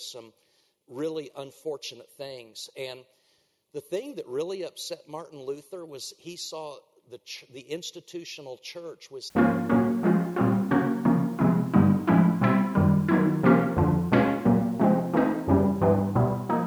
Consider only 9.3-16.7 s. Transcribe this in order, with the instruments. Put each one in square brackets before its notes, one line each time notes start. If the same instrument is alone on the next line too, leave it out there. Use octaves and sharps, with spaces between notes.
[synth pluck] G#2 F3 A#3 C#4 F4
A#2 F#3 A#3 C#4
F3 G#3 C#4 F4
A#2 G3 C4 F4
C#3 F#3 A#3 C#4 F#4
C#3 F3 A#3 C#4
C3 F3 G#3 B3 E4
G2 D3 G3 B3 D#4
A2 F3 G#3 C#4 E4
B2 G3 C4 E4
F#2 D#3 G3
D#3 F#3 B3 E4
C3 F3 A#3 C#4 F4
F2 D3 F3
B2 G#3 C#4 F4
A#2 F#3 A#3
C3 F3 G#3 C4
E3 A3 C4 D#4
F#2 C#3 E3 G3
G#2 E3 G3 B3 D4
B2 G3 B3 E4
F3 A#3 D#4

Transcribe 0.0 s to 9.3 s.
some really unfortunate things. And the thing that really upset Martin Luther was he saw the, the institutional church was